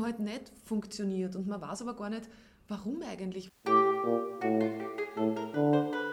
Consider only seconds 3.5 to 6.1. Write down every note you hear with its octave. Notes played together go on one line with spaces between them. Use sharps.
A2 G4
A#2
A2 F#4
F4
G4
G#4
A2 A4
A#4
D3 B4
C5
B4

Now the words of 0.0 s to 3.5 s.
halt nicht funktioniert und man weiß aber gar nicht, warum eigentlich?